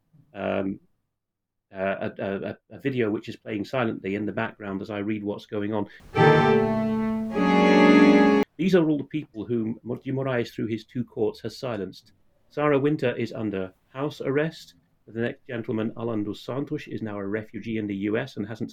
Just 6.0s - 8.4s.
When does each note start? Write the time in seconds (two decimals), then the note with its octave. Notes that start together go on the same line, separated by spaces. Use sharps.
6.16 A#2 D3 D#3 G4 A4
6.45 A3
7.34 F#3 G#3 A#3 C#4 D4 G#4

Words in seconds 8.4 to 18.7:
These are all the people whom de Moraes, through his two courts, has silenced. Sara Winter is under house arrest. The next gentleman, Allan dos Santos, is now a refugee in the US and hasn't